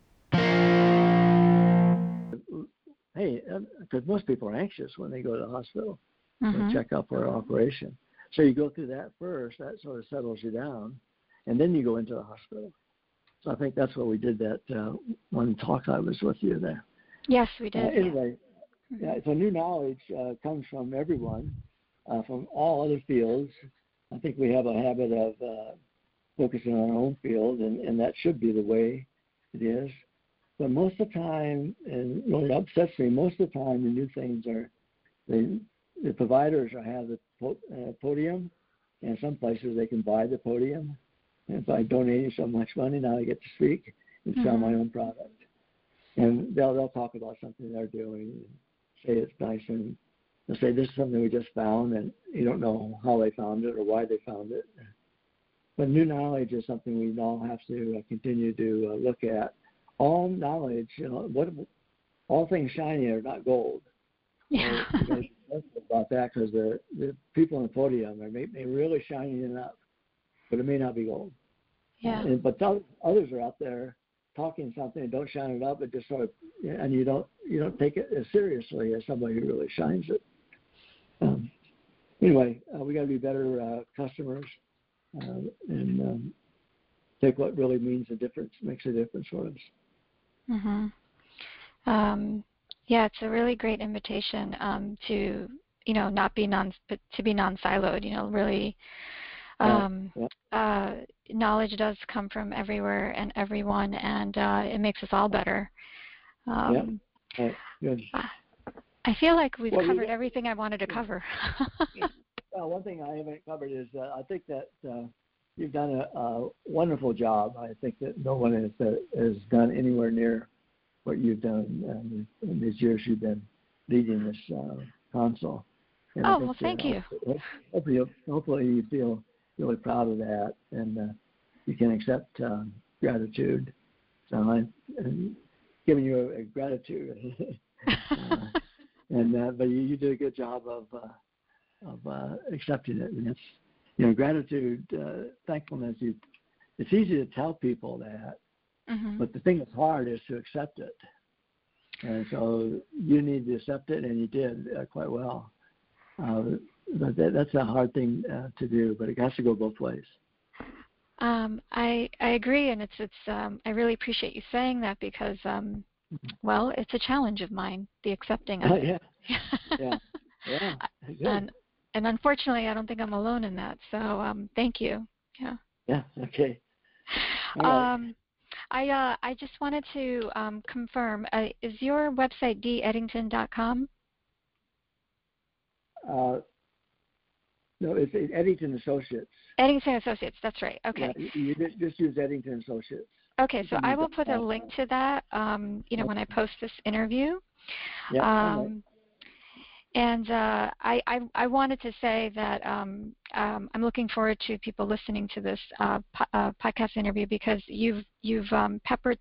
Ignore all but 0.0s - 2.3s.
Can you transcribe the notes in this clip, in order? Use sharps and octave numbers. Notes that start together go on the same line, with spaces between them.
F3 A#3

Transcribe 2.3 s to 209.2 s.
of, hey, because most people are anxious when they go to the hospital Mhm. to check up for an operation. So you go through that first. That sort of settles you down, and then you go into the hospital. So I think that's what we did that uh, one talk I was with you there. Yes, we Uh, did. yeah. anyway, yeah, so new knowledge uh, comes from everyone, uh, from all other fields. I think we have a habit of uh, focusing on our own field, and, and that should be the way it is. But most of the time, and really upsets me, most of the time the new things are the the providers are have the po- uh, podium, and some places they can buy the podium. And by donating so much money, now I get to speak and sell my Mhm. own product. And they'll they'll talk about something they're doing, and say it's nice and they'll say this is something we just found, and you don't know how they found it or why they found it. But new knowledge is something we all have to uh, continue to uh, look at. All knowledge, you know, what all things shiny are not gold. Yeah. So, about that because the the people on the podium are may, may really shining enough, but it may not be gold. Yeah. And, but others are out there talking something and don't shine it up, but just sort of, and you don't you don't take it as seriously as somebody who really shines it. Um, anyway, uh, we got to be better uh, customers uh, and um, take what really means a difference, makes a difference for us. Mhm. Um, yeah, it's a really great invitation um, to you know not be non to be non siloed. You know, really. Um, yeah. uh, knowledge does come from everywhere and everyone, and uh, it makes us all better. Um, yeah. Good. I feel like we've well, covered everything I wanted to cover. well, one thing I haven't covered is uh, I think that uh, you've done a, a wonderful job. I think that no one has, uh, has done anywhere near what you've done um, in these years you've been leading this uh, council. And oh well, thank you. Hopefully, you, hopefully you feel really proud of that, and uh, you can accept um, gratitude. So I'm giving you a, a gratitude. uh, and uh, but you, you did a good job of uh, of uh, accepting it. And it's you know gratitude, uh, thankfulness. You, it's easy to tell people that, mm-hmm. but the thing that's hard is to accept it. And so you need to accept it, and you did uh, quite well. Uh, but that, that's a hard thing uh, to do, but it has to go both ways. Um, I I agree, and it's it's um, I really appreciate you saying that because um, well, it's a challenge of mine, the accepting of it. yeah. yeah. Yeah. and and unfortunately, I don't think I'm alone in that. So um, thank you. Yeah. Yeah. Okay. Um, I uh, I just wanted to um, confirm: uh, is your website deddington.com? Uh, no, it's, it's Edington Associates. Edington Associates. That's right. Okay. Yeah, you just, just use Edington Associates. Okay, so I will put a link to that. Um, you know, when I post this interview. Yeah. Um, and uh, I, I, I, wanted to say that um, um, I'm looking forward to people listening to this uh, po- uh, podcast interview because you've you've um, peppered